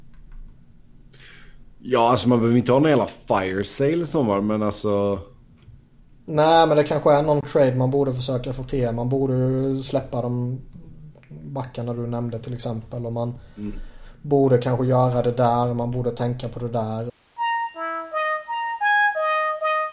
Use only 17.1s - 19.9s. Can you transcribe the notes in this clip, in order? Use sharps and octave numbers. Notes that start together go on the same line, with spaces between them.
A#5
E4
D#5
A#5
G#5
D#5
D#5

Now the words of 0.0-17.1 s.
Ja alltså man behöver inte ha någon jävla fire sale sommar men alltså. Nej men det kanske är någon trade man borde försöka få till. Man borde släppa de backarna du nämnde till exempel. Och man Mm. borde kanske göra det där. Man borde tänka på det där.